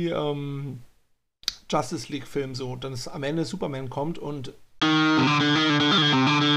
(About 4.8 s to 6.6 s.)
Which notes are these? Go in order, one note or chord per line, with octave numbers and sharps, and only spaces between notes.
D#3
C3
D3
D3
D#3
D3
D3
G3
D#3
D3
C3
D3
D3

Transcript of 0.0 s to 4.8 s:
ähm, Justice League-Film so, dass am Ende Superman kommt und